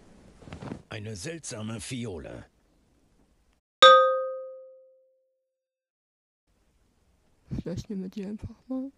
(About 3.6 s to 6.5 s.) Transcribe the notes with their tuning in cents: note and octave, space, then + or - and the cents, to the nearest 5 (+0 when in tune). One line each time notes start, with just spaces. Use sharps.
C5 +0 D#6 +0